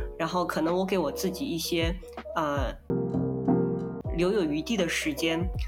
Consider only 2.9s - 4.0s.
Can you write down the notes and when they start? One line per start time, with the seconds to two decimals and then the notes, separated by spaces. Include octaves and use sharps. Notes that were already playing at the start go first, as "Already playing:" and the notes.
Already playing: C2 C3 F3 A#3
3.14 C2
3.48 C3 F3 A#3